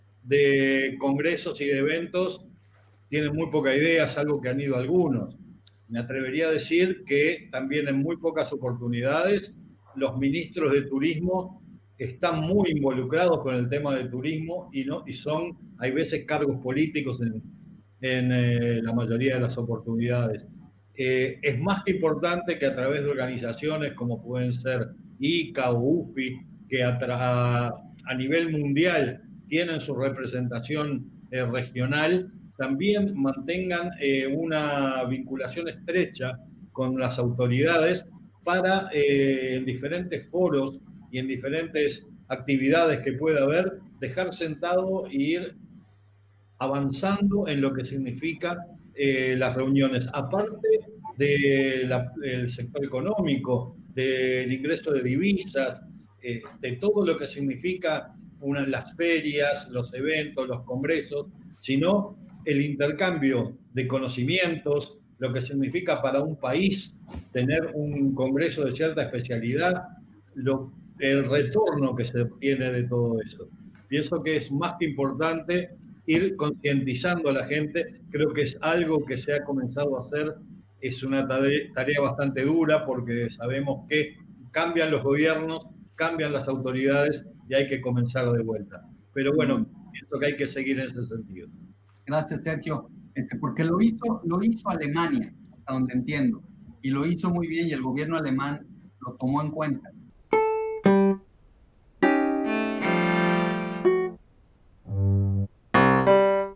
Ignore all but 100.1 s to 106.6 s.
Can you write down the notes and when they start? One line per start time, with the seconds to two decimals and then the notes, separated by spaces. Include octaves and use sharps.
100.33 A4
100.86 G3
102.02 C#4 D#4 G4
102.45 A3
102.81 F3 G3 A3
103.85 F#4
104.87 G2
105.74 C2
106.07 G3